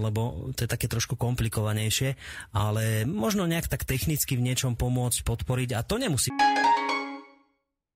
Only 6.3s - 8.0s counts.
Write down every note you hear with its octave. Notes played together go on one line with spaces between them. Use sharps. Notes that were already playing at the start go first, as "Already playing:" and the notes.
Already playing: C#4
G#4 G#5
G#5
A#5
C#4
C#6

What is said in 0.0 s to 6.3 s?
lebo to je také trošku komplikovanejšie, ale možno nejak tak technicky v niečom pomôcť, podporiť a to nemusí